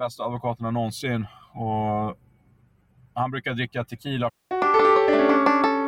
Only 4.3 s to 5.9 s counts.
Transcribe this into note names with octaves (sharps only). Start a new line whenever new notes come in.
F#4
D4 G4
A4
D4
G4
C#5
D4
A3
C#4
C#4 D4
D4
A4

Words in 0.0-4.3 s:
bästa advokaterna någonsin. Och han brukar dricka tequila